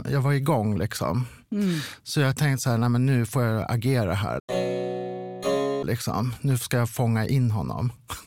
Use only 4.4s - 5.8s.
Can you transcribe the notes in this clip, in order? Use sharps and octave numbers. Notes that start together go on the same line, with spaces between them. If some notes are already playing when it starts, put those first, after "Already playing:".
B2 F#3 C#4
C#3 G#3 C#4 G#4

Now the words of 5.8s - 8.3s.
Liksom. Nu ska jag fånga in honom.